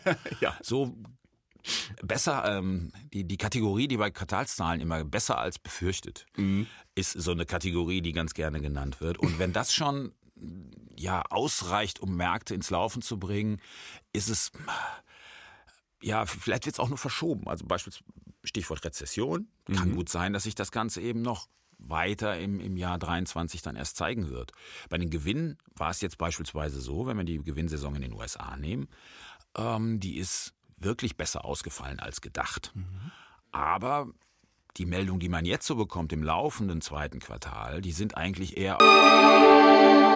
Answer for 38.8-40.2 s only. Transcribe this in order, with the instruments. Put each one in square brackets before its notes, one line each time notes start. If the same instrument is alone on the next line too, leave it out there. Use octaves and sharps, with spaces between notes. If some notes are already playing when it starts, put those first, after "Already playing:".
Already playing: [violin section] A3 D4 G4 D#6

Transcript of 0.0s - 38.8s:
ja. So besser, ähm, die, die Kategorie, die bei Quartalszahlen immer besser als befürchtet, mhm. ist so eine Kategorie, die ganz gerne genannt wird. Und wenn das schon ja ausreicht, um Märkte ins Laufen zu bringen, ist es ja, vielleicht wird es auch nur verschoben. Also beispielsweise Stichwort Rezession. Kann mhm. gut sein, dass sich das Ganze eben noch weiter im, im Jahr 23 dann erst zeigen wird. Bei den Gewinnen war es jetzt beispielsweise so, wenn wir die Gewinnsaison in den USA nehmen, ähm, die ist wirklich besser ausgefallen als gedacht. Mhm. Aber die Meldungen, die man jetzt so bekommt im laufenden zweiten Quartal, die sind eigentlich eher